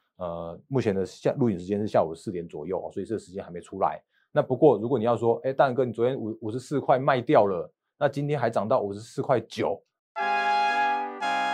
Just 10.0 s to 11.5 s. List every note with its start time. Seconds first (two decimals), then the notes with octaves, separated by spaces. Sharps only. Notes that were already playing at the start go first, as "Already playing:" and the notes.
10.17 G#3 C4 G4 F5 G#5
10.69 B3 D4 G4
11.20 G3 C4 D#4 F5 G#5